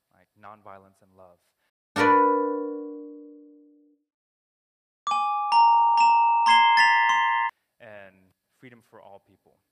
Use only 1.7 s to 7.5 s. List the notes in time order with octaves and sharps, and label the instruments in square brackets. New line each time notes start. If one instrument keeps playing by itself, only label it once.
[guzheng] D4 F#4 A#4 B4 D5
[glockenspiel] G#5 D6
A#5
A#5 E7
A#5 C6 G#6 C7 E7 G7
A6 B6 F7
C6